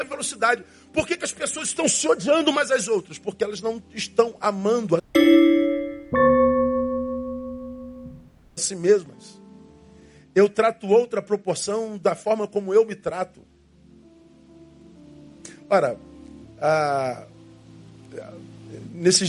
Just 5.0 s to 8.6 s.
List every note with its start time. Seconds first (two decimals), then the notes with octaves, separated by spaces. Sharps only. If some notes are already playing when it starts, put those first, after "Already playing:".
5.15 D4 E4 C#5 C7
6.12 D2 B3 C5 C#6 A6